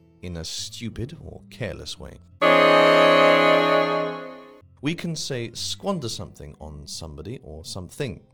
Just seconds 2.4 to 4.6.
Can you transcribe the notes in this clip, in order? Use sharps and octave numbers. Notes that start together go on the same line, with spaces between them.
E3 C4 D4 G#4 C#5 D#5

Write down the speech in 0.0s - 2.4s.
in a stupid or careless way.